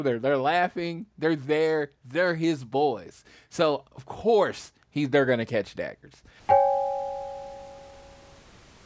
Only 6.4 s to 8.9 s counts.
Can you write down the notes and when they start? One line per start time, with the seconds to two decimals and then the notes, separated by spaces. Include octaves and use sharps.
6.49 C#5 G5 G#5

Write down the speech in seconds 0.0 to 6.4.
there. They're laughing. They're there. They're his boys. So, of course, he's they're going to catch daggers.